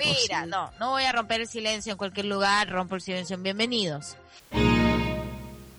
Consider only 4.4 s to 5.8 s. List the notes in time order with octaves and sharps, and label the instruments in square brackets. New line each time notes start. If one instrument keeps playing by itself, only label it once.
[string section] C2 A#2 F3 G#3 D#4